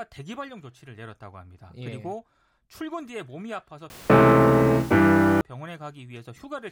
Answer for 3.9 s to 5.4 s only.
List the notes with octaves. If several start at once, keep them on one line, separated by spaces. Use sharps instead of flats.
C#2 C3 E3 A3 C#4
G2 E3 G3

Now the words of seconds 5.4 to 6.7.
병원에 가기 위해서 휴가를